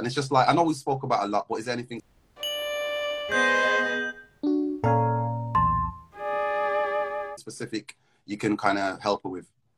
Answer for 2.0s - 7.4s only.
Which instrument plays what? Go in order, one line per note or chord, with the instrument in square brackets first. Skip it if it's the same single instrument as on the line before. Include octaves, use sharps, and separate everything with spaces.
[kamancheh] D5 [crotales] F#7
[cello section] B3 G#4 D#5 [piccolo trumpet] C5 [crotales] G6
[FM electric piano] D4 F#4
[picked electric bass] A#2 [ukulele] C#4 D5 A#5 [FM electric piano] A4 F5 G#5
[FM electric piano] B1 E2 A5 [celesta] C6
[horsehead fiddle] G#4 D5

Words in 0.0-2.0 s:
And it's just like, I know we spoke about a lot, but is there anything